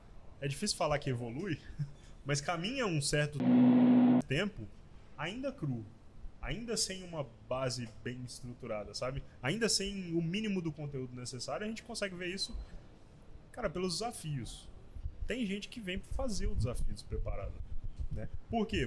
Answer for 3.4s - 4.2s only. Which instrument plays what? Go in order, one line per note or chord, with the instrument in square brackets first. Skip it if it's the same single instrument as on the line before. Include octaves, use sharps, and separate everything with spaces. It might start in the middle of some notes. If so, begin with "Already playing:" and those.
Already playing: [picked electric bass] C3 F#3 B3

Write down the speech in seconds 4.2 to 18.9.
tempo ainda cru, ainda sem uma base bem estruturada, sabe? Ainda sem o mínimo do conteúdo necessário, a gente consegue ver isso, cara, pelos desafios. Tem gente que vem fazer o desafio despreparado. Né? Por quê?